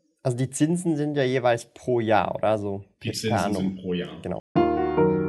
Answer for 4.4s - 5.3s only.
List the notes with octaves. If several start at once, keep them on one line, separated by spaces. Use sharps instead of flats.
D#2 D#3 F4
F#4
F#2 D#3 A#4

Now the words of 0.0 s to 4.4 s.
Also die Zinsen sind ja jeweils pro Jahr, oder so? Die Zinsen sind pro Jahr, genau.